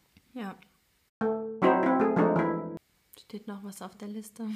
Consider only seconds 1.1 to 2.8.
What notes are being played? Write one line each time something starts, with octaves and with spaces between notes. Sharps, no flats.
A3
F#3 C4 D#4 E4 F#4 C5
C4 E4
A3 G#4
F3 G#3 A3 D4 D#4
E3 E4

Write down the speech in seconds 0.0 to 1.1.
Ja.